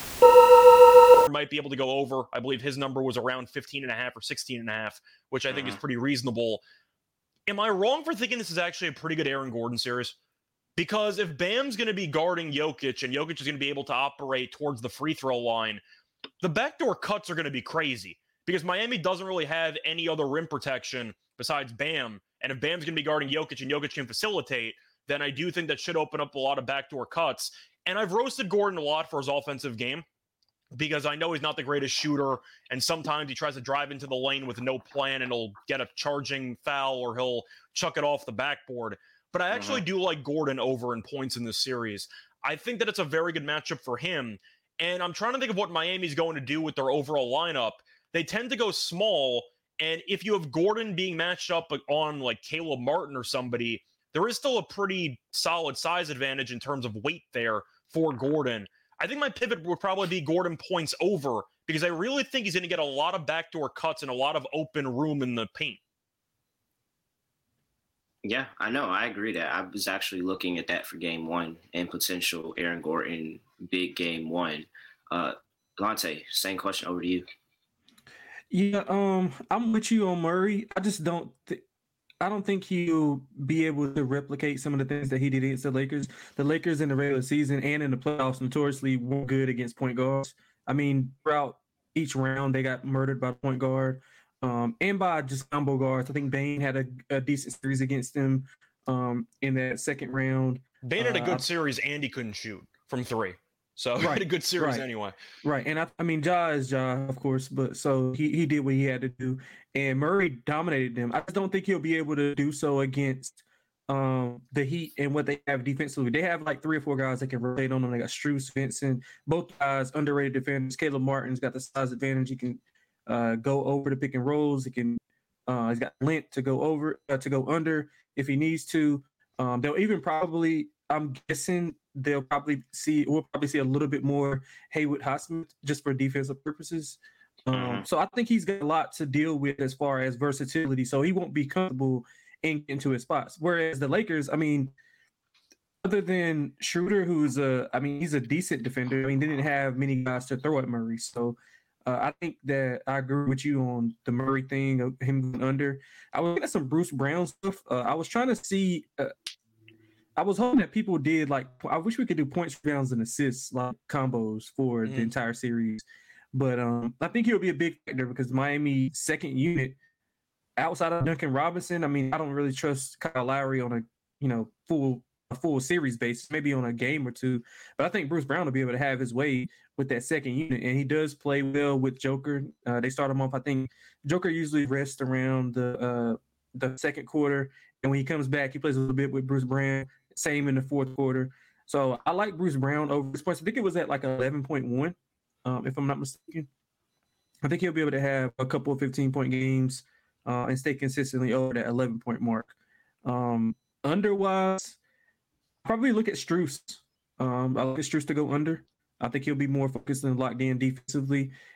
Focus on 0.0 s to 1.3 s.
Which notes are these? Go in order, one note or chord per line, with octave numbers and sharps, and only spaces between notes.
B4 A#5 E6